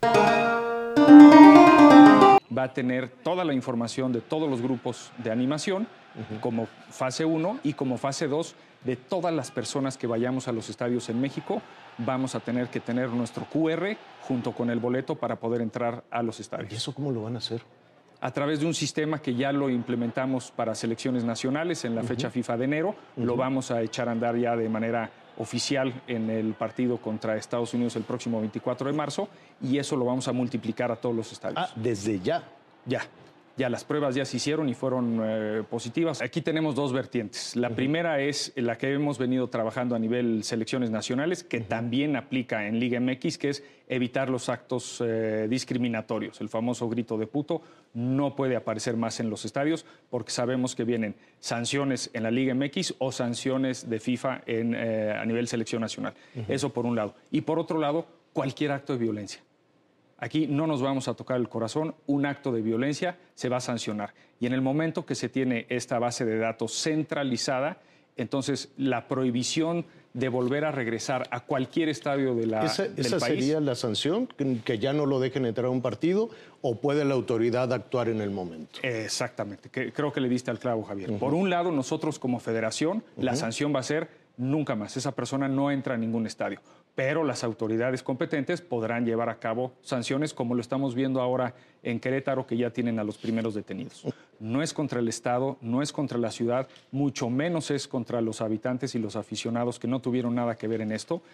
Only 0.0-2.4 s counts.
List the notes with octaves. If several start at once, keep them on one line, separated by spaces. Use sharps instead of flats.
A#3
G#3
A#3
D4
C4
D4
D#4
G4
F4
D#4
D4
C4
G#3
G4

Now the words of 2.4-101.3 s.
va a tener toda la información de todos los grupos de animación, como fase 1 y como fase 2 de todas las personas que vayamos a los estadios en México, vamos a tener que tener nuestro QR junto con el boleto para poder entrar a los estadios. ¿Y eso cómo lo van a hacer? a través de un sistema que ya lo implementamos para selecciones nacionales en la fecha FIFA de enero. Lo vamos a echar a andar ya de manera oficial en el partido contra Estados Unidos el próximo 24 de marzo y eso lo vamos a multiplicar a todos los estadios. Ah, desde ya. Ya. Ya las pruebas ya se hicieron y fueron eh, positivas. Aquí tenemos dos vertientes. La primera es la que hemos venido trabajando a nivel selecciones nacionales, que también aplica en Liga MX, que es evitar los actos eh, discriminatorios. El famoso grito de puto no puede aparecer más en los estadios porque sabemos que vienen sanciones en la Liga MX o sanciones de FIFA en, eh, a nivel selección nacional. Eso por un lado. Y por otro lado, cualquier acto de violencia. Aquí no nos vamos a tocar el corazón, un acto de violencia se va a sancionar. Y en el momento que se tiene esta base de datos centralizada, entonces la prohibición de volver a regresar a cualquier estadio de la, ¿Esa, del esa país. sería la sanción? ¿Que ya no lo dejen entrar a un partido? ¿O puede la autoridad actuar en el momento? Exactamente, que- creo que le diste al clavo, Javier. Por un lado, nosotros como federación, la sanción va a ser nunca más. Esa persona no entra a ningún estadio. Pero las autoridades competentes podrán llevar a cabo sanciones como lo estamos viendo ahora en Querétaro, que ya tienen a los primeros detenidos. No es contra el Estado, no es contra la ciudad, mucho menos es contra los habitantes y los aficionados que no tuvieron nada que ver en esto.